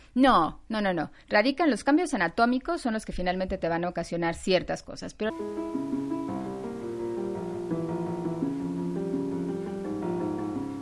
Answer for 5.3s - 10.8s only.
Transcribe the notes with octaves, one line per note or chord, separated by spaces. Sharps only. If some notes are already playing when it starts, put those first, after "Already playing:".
Already playing: E4
G#3
E4
C#3
C#3
E4
C2
G3
A#3
A#2
A#2
G3
A#1
A#1
E3
A#1
A#1
E3
C#3
F2
F2
G3
C#3
F2
G3
G3
G#2
A#1
G#2
G#2
C#3